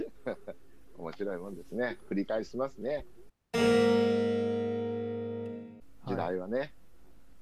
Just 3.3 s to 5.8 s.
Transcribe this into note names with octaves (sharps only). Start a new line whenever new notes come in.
G#2 A#3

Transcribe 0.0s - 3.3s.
面白いもんですね。繰り返しますね。